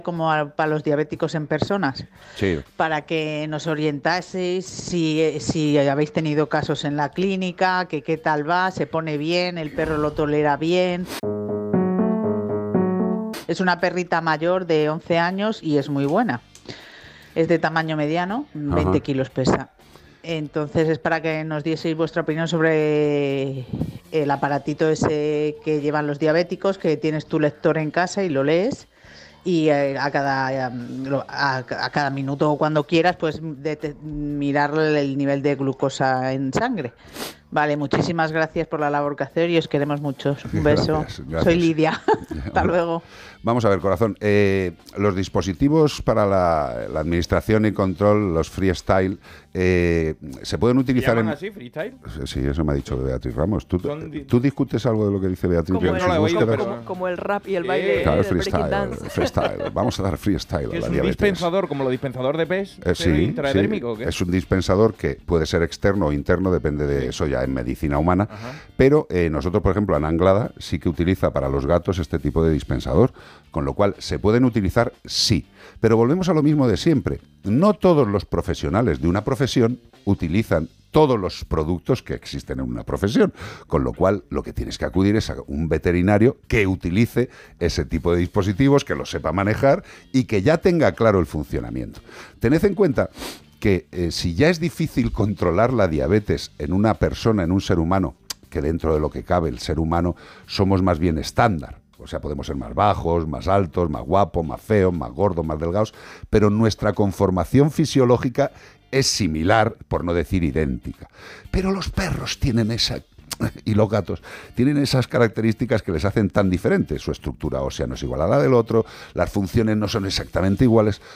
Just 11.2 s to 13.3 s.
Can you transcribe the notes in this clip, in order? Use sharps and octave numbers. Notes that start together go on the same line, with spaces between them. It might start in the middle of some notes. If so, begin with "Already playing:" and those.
G#2
G#2
F#3
A3
G#2
G#2
F#3
A3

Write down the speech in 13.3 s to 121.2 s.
Es una perrita mayor de 11 años y es muy buena. Es de tamaño mediano, 20 Ajá. kilos pesa. Entonces es para que nos dieseis vuestra opinión sobre el aparatito ese que llevan los diabéticos, que tienes tu lector en casa y lo lees y eh, a, cada, em, a, a cada minuto o cuando quieras, pues mirar el nivel de glucosa en sangre. Vale, muchísimas gracias por la labor que hacer y os queremos mucho. Un beso. Gracias, gracias. Soy Lidia. Hasta luego. Vamos a ver, corazón. eh, los dispositivos para la, la administración y control, los freestyle, eh, se pueden ¿Se utilizar en. así, freestyle? Sí, eso me ha dicho Beatriz Ramos. ¿Tú, Son di- ¿tú discutes algo de lo que dice Beatriz Como el, no oído, pero- como, como el rap y el baile Claro, breaking freestyle, dance. freestyle. Vamos a dar freestyle ¿Que a ¿Es la un diabetes. dispensador como lo dispensador de PES? Eh, sí, intradérmico sí. es un dispensador que puede ser externo o interno, depende de eso ya en medicina humana. Pero eh, nosotros, por ejemplo, en Anglada sí que utiliza para los gatos este tipo de dispensador, con lo cual se pueden utilizar sí. Pero volvemos a lo mismo de siempre. No todos los profesionales de una profesión utilizan todos los productos que existen en una profesión, con lo cual lo que tienes que acudir es a un veterinario que utilice ese tipo de dispositivos, que lo sepa manejar y que ya tenga claro el funcionamiento. Tened en cuenta que eh, si ya es difícil controlar la diabetes en una persona, en un ser humano, que dentro de lo que cabe el ser humano somos más bien estándar. O sea, podemos ser más bajos, más altos, más guapos, más feos, más gordos, más delgados, pero nuestra conformación fisiológica es similar, por no decir idéntica. Pero los perros tienen esa y los gatos tienen esas características que les hacen tan diferentes. Su estructura ósea no es igual a la del otro, las funciones no son exactamente iguales,